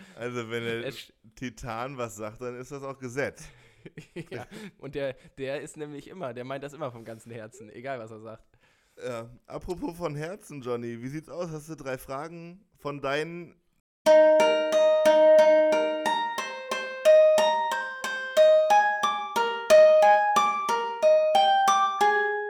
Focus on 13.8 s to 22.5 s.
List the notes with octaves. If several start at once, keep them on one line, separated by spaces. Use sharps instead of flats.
D#4
A#4
D#5
D#4
D#4
A#4
A#5
C5
C5
D#5
A#5
C5
C5
D#5
G#5
D6
A#4
D#5
G#5
D6
A#4
D#5
G5
D6
G#4